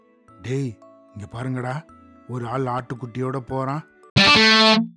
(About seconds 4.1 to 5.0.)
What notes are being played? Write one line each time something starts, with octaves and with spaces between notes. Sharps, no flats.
G3
D4
A3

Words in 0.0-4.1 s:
டேய் இங்க பாருங்கடா ஒரு ஆள் ஆட்டுக்குட்டியோட போறான்.